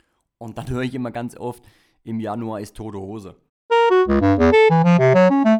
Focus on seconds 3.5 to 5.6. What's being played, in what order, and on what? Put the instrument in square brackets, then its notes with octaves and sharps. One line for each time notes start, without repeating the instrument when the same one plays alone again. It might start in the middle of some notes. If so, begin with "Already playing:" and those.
[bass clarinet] A#4
F#4
C#2
G2
E2
A4
E3
F3
C3
F#3
C#4
A3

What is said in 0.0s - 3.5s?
Und dann höre ich immer ganz oft, im Januar ist tote Hose.